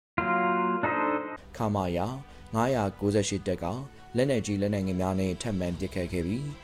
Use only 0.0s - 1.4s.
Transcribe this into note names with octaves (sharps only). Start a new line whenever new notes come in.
F#3 A#3 F4
D4 D#4 A4 C5 D#5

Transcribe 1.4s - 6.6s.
ခမာယာ 998တက်က လက်နက်ကြီးလက်နက်ငယ်များနဲ့ထပ်မံပစ်ခတ်ခဲ့ပြီး